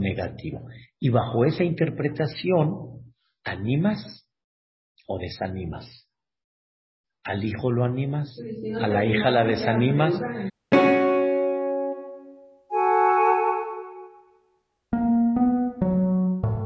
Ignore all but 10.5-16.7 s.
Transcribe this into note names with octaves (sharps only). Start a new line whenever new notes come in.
C#4 F#4
F#4 A4 F#5 G#5
A#3
B3
F#3
A2